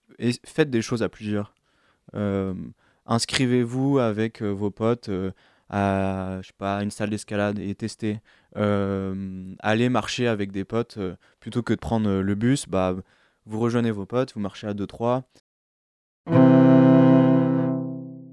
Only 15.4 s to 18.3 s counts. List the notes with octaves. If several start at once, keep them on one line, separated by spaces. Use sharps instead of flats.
C3 E3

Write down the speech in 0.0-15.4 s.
faites des choses à plusieurs. Inscrivez-vous avec vos potes à je sais pas, une salle d'escalade et testez. Euh, allez marcher avec des potes plutôt que de prendre le bus, bah, vous rejoignez vos potes, vous marchez à 2-3,